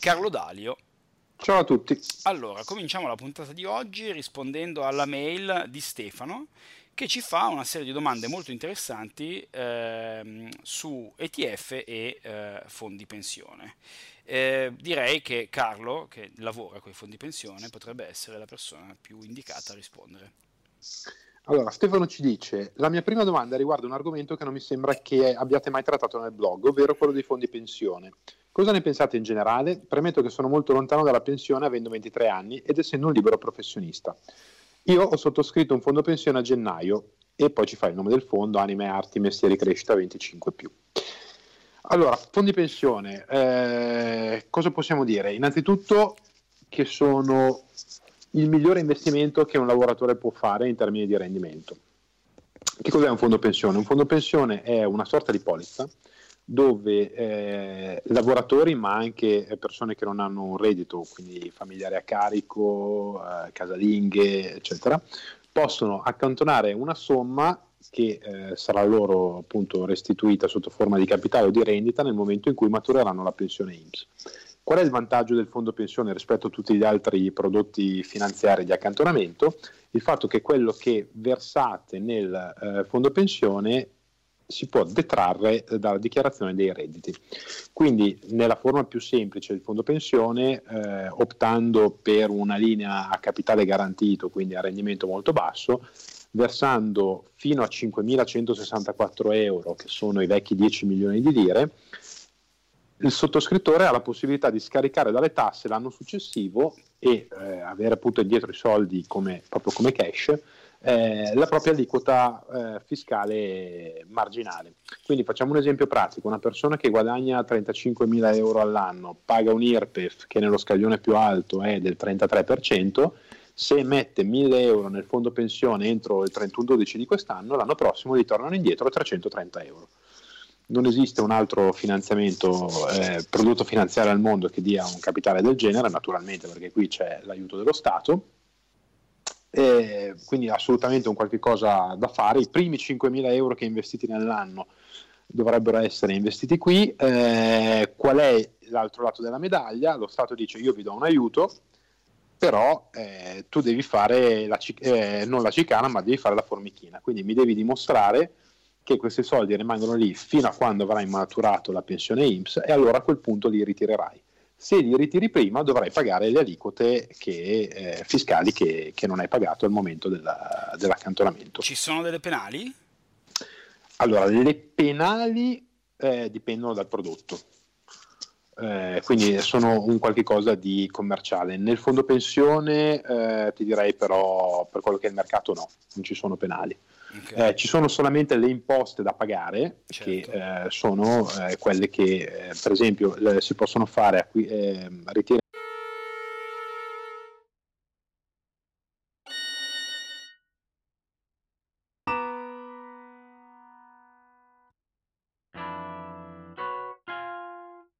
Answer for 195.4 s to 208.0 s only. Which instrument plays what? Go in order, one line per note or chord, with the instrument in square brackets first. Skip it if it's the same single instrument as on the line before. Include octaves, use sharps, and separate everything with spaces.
[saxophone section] A4 A#4
[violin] F#6 A#6
[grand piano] B3 A#5 B5 D6 E7
[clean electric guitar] F2 E3 D4 E4
F#4 B4 C#5
F4 F5 G#5